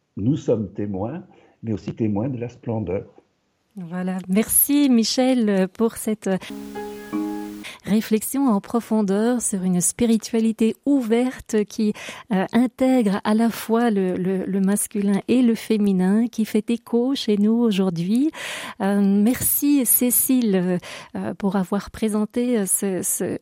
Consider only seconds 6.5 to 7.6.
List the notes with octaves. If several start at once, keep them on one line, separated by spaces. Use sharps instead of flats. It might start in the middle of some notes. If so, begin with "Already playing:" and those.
Already playing: G#3 C#4
G#4
G#3 D#4